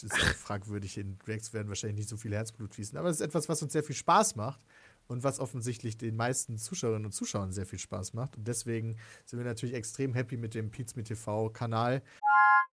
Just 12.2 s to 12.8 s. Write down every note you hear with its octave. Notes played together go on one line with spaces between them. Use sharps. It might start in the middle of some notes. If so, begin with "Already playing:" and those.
G#5 C6 F6 G#6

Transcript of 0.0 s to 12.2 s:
ist fragwürdig, in Reacts werden wahrscheinlich nicht so viel Herzblut fließen, aber es ist etwas, was uns sehr viel Spaß macht und was offensichtlich den meisten Zuschauerinnen und Zuschauern sehr viel Spaß macht. Und deswegen sind wir natürlich extrem happy mit dem Pizza TV Kanal,